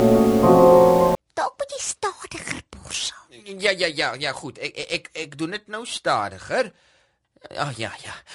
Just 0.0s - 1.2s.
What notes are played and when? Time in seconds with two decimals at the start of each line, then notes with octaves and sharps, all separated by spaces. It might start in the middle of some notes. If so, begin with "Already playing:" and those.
Already playing: A#2 A3 C#4 F#4 A4 D#5
0.13 C#5 F5
0.42 F3 C4 F#4 C5 D#5
0.71 A#4 C#5
1.00 C5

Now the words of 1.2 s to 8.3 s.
Dalk moet jy stadiger borsel. Ja ja ja, ja goed. Ek ek ek, ek doen dit nou stadiger. Ja ja ja.